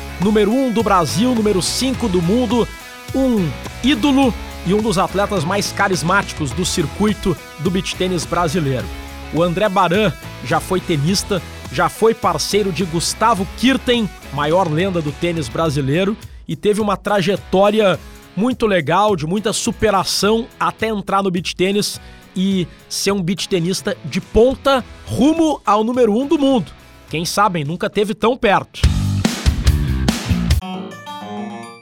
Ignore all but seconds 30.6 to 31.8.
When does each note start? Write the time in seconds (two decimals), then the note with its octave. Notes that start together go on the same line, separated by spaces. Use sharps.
30.62 F#3
30.74 A1
30.91 D5
31.07 D4
31.21 G#2
31.37 A#2
31.50 A#2
31.63 D6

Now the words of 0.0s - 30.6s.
número 1 um do Brasil, número 5 do mundo, um ídolo e um dos atletas mais carismáticos do circuito do beach tênis brasileiro. O André Baran já foi tenista, já foi parceiro de Gustavo Kirten, maior lenda do tênis brasileiro, e teve uma trajetória muito legal, de muita superação até entrar no beach tênis e ser um beach tenista de ponta rumo ao número um do mundo. Quem sabe nunca teve tão perto.